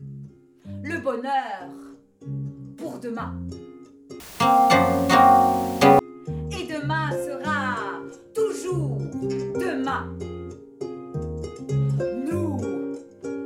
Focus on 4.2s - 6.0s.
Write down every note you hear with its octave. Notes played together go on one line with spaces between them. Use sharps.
A#3 C4
F#2 F3 C5 D5 F#5
A#3 C4 D#4 F#4
C#3 G3 B3 C#4